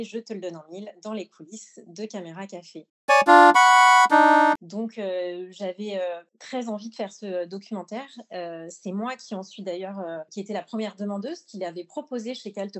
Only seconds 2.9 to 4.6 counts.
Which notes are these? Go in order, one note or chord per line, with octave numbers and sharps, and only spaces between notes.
C#5 D5 G#5
D4 F4
F#5 B5 C#6
D4 D#4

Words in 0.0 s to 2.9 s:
je te le donne en mille, dans les coulisses de Caméra Café.